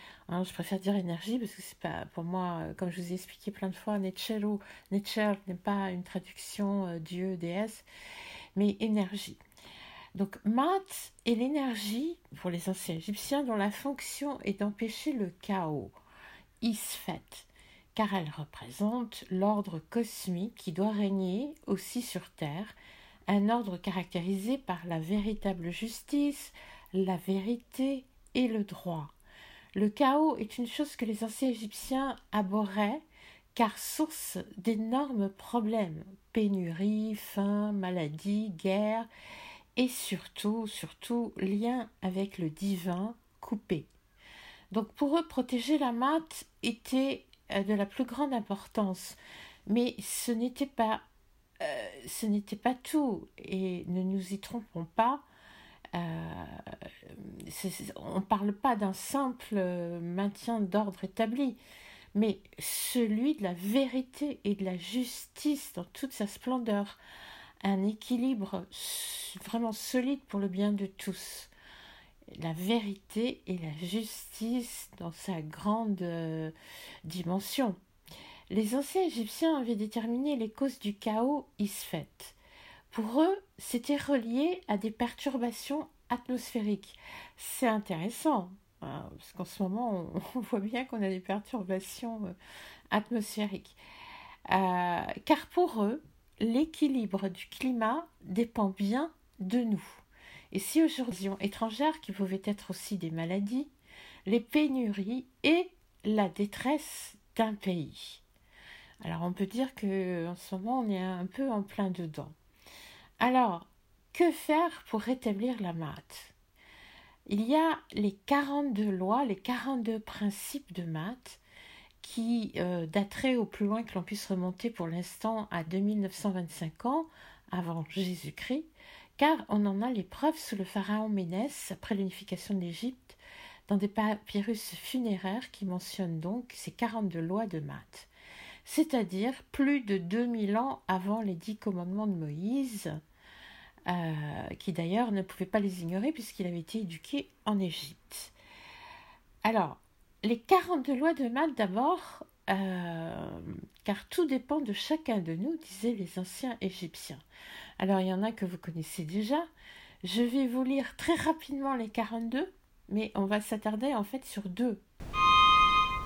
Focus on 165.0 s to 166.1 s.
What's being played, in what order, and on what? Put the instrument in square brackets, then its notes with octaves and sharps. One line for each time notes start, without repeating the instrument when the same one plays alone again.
[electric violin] C6 D#6